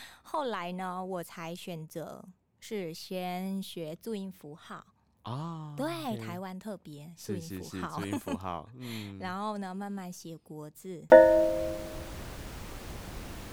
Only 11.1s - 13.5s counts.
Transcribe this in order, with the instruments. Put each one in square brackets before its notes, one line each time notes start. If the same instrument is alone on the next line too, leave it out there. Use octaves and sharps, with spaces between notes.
[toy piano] E4 C5 D#5 E5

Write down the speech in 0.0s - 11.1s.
后来呢，我才选择是先学注音符号。啊，对，对台湾特别是是是注。音符号， 嗯，然后呢，慢慢写国字。